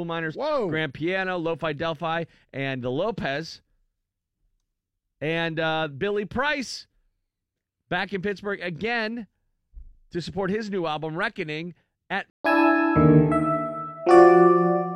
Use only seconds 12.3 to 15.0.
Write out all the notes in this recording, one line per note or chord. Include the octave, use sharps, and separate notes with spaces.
D4 E4 G#5 A5 E6
D#2 D3 D#3
E5
F3 F#4 D5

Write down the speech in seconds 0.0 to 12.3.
Miners, Whoa. Grand Piano, Lo-Fi Delphi, and the Lopez. And uh, Billy Price back in Pittsburgh again to support his new album, Reckoning, at